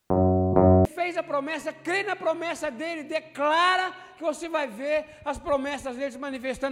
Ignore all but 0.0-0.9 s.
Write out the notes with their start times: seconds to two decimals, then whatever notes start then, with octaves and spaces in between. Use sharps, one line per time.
0.10 F#2
0.56 F#2